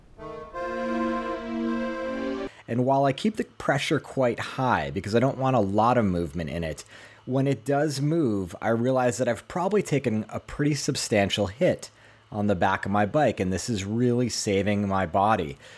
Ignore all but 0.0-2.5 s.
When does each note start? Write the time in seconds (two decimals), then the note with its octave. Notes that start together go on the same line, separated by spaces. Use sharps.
0.18 D#3 A3
0.54 A#3 E4 F4 C5
1.65 C5
1.98 C#4 G4 D5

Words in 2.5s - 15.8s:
and while I keep the pressure quite high because I don't want a lot of movement in it, when it does move, I realize that I've probably taken a pretty substantial hit on the back of my bike, and this is really saving my body.